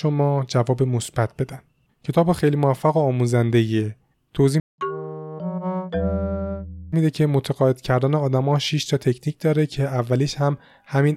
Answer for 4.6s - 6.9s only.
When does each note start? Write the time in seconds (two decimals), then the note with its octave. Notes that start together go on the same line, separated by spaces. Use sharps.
4.81 D#3 G4 C#6
5.40 F3 F#3
5.59 F#3
5.93 E2 F#3 G3 B4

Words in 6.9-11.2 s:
میده که متقاعد کردن آدما 6 تا تکنیک داره که اولیش هم همین